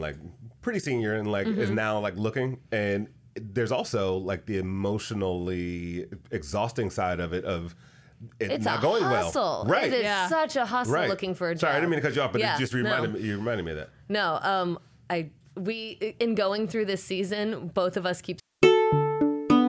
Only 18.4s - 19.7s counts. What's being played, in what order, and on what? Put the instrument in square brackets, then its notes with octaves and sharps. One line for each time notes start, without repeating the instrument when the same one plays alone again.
[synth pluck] F#4 [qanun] A4
[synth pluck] D3
D4
[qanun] B3 [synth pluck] D4